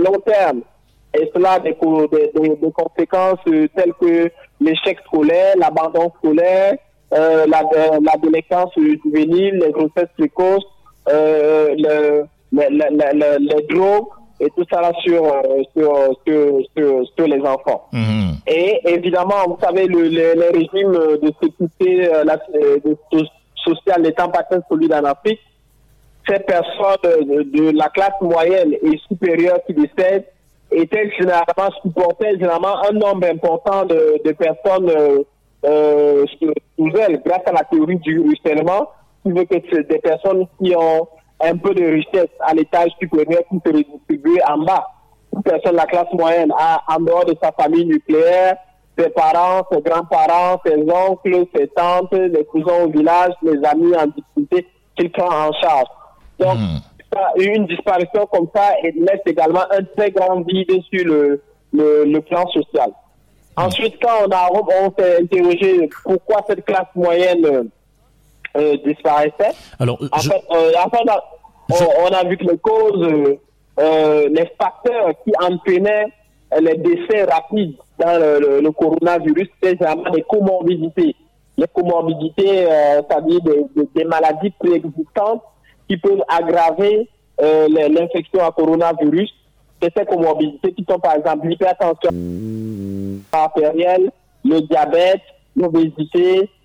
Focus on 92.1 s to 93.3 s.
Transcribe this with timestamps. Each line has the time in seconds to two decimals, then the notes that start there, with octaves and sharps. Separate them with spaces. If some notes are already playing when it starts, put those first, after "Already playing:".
Already playing: F2
92.39 A2
92.76 G2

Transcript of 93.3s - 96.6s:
artérielle, le diabète, l'obésité,